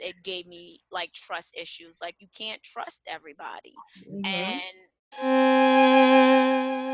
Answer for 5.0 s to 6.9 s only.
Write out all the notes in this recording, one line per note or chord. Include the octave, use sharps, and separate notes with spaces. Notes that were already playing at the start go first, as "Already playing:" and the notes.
C4 G#5